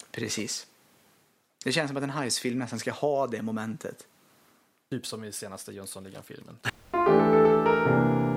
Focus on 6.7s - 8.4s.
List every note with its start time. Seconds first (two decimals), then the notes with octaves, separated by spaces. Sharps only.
6.94 F4
7.06 E3 A3 D4 G4
7.19 A4
7.33 A4
7.45 A4
7.66 A#4
7.85 C3 E3 A#3 D4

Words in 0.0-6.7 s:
Precis. Det känns som att en heistfilm nästan ska ha det momentet. Typ som i senaste Jönssonligan-filmen.